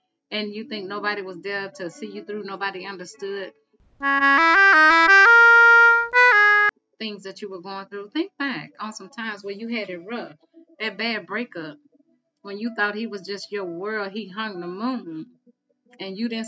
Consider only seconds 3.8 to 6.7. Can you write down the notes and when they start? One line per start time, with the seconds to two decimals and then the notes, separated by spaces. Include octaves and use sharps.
4.03 C#4
4.20 C#4
4.38 E4
4.55 G4
4.73 D#4
4.90 E4
5.08 G4
5.26 A#4
6.14 B4
6.32 G#4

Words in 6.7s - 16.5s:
things that you were going through. Think back on some times where you had it rough. That bad breakup, when you thought he was just your world, he hung the moon, and you didn't